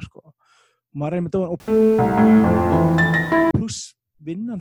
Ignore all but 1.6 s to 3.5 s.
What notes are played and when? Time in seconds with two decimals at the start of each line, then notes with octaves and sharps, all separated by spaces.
1.68 A3
1.98 C2
2.17 A2
2.44 F2
2.72 E3
2.98 A6
3.14 A#6
3.32 E4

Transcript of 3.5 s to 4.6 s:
pluss vinnan